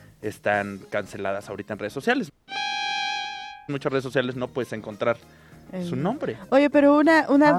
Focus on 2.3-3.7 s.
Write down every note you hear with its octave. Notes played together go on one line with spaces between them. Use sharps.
G5 G#5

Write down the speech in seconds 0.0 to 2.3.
están canceladas ahorita en redes sociales.